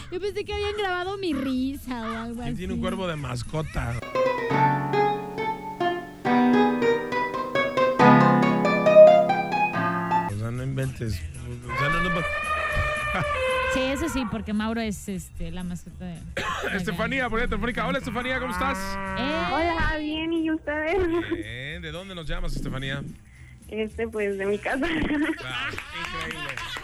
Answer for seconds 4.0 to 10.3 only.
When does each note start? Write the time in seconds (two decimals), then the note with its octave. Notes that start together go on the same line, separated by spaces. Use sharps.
4.02 C#5
4.15 C5
4.26 B4
4.38 A#4
4.50 C#3 F#3 A3 D4 A4
4.93 G#4
5.38 A4
5.80 F4
6.25 D#3 G3 B3 G4
6.53 G#4
6.82 A#4
7.12 B4
7.34 C5
7.55 C#5
7.77 C5
7.99 C#3 F3 G#3 B3 B4
8.20 C5
8.42 C#5
8.65 D5
8.86 D#5
9.07 F5
9.29 G5
9.52 G#5
9.73 A2 F3 C#4
10.11 A5